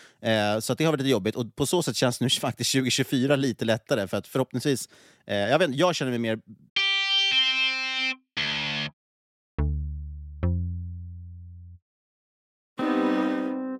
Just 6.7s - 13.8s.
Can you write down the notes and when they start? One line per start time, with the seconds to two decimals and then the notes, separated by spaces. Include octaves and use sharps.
6.77 G4
7.32 C4
8.37 D2
9.59 D2
10.43 F2
12.79 G3 B3 C4 D#4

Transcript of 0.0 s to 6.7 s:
Eh, så det har varit lite jobbigt. Och på så sätt känns nu faktiskt 2024 lite lättare. För att förhoppningsvis, eh, jag, vet, jag känner mig mer,